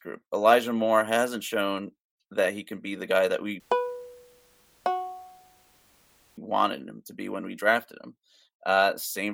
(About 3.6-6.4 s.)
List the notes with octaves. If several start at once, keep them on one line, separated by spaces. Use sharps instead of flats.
B4
F#4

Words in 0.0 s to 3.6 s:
group. Elijah Moore hasn't shown that he can be the guy that we